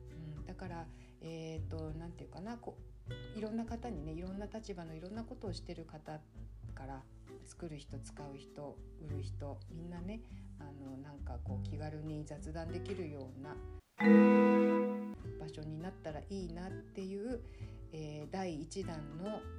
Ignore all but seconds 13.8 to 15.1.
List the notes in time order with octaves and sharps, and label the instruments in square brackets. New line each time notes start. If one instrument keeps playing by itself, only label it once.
[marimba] G#3 A#4 [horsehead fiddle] B3 E4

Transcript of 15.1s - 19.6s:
場所になったらいいなっていう、えー、第1弾の、